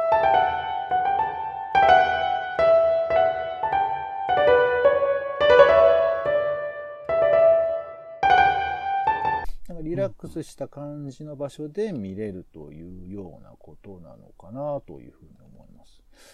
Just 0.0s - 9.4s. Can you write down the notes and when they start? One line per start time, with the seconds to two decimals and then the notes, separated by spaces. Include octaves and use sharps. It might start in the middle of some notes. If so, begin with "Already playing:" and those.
Already playing: E5
0.12 A5
0.23 G5
0.34 F#5
0.91 F#5
1.05 G5
1.19 A5
1.75 G5
1.82 E5
1.89 F#5
2.59 E5
3.10 E5
3.16 F#5
3.63 A5
3.72 G5
4.29 F#5
4.37 D5
4.47 B4
4.85 C#5
5.41 D5
5.50 B4
5.59 C#5
5.69 E5
6.26 D5
7.09 E5
7.22 D5
7.33 E5
8.23 G5
8.30 F#5
8.38 G5
9.07 A5
9.25 A5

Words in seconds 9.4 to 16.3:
なんかリラックスした感じの場所で見れるというようなことなのかなというふうに思います。